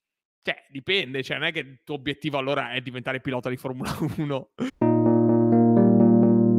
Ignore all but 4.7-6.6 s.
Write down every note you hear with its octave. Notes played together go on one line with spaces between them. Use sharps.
A#2 D#4
A#2
A#2
A#3
G3
A#2
A#2